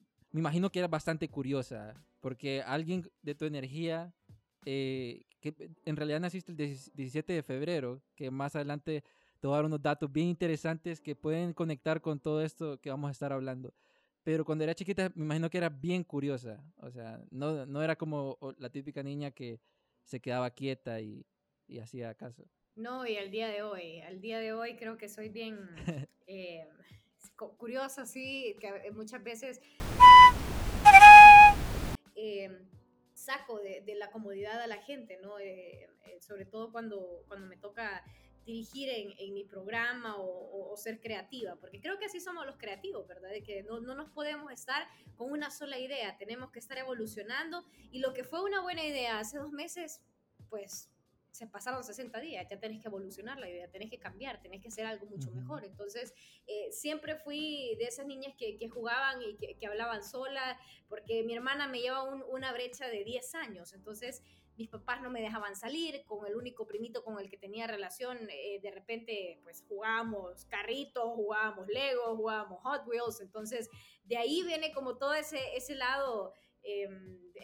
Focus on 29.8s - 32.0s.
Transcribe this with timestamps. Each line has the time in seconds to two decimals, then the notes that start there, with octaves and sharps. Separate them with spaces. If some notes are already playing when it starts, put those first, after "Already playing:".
30.00 B5
30.86 G#5
30.92 G5
31.01 G#5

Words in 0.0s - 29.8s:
me imagino que era bastante curiosa, porque alguien de tu energía eh, que en realidad naciste el 17 de febrero, que más adelante te voy a dar unos datos bien interesantes que pueden conectar con todo esto que vamos a estar hablando. Pero cuando era chiquita, me imagino que era bien curiosa. O sea, no, no era como la típica niña que se quedaba quieta y, y hacía caso. No, y al día de hoy, al día de hoy creo que soy bien eh, curiosa, sí, que muchas veces